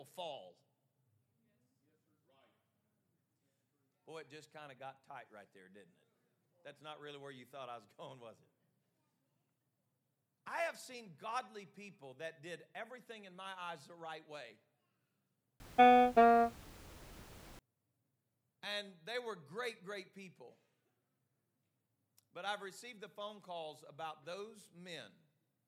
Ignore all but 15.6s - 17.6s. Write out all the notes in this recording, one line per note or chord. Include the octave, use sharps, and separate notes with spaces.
B3
A#3